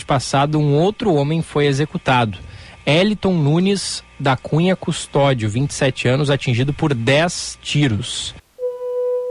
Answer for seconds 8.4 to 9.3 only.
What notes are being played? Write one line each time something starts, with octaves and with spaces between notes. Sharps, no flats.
B4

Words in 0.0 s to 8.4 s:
passada, um outro homem foi executado. Eliton Nunes da Cunha Custódio, 27 anos, atingido por 10 tiros.